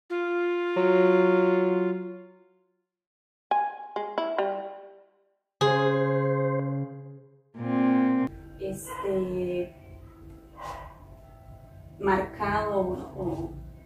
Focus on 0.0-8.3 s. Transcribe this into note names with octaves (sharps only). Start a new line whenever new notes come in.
F4
F#3
G#5
G#3
E4
G3
C#3 G#4 C5
A#2 C4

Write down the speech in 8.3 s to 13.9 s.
este, marcado o, o,